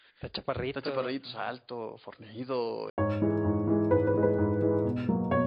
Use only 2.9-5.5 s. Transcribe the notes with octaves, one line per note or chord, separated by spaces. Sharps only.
G#2 C#5
E3 G#3
G#2
E3 G#3
G#2 B4
B4
E3 G#3
B4
G#2
E3 G#3
B2
F#3 A#3
B2 C#5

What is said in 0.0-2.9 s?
está chaparrito, está chaparrito, es alto, fornido,